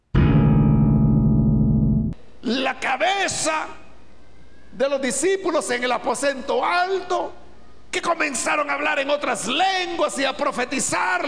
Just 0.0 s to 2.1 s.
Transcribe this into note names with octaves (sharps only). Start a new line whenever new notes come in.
E1 A1 D3 D#3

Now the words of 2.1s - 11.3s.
la cabeza de los discípulos en el aposento alto, que comenzaron a hablar en otras lenguas y a profetizar.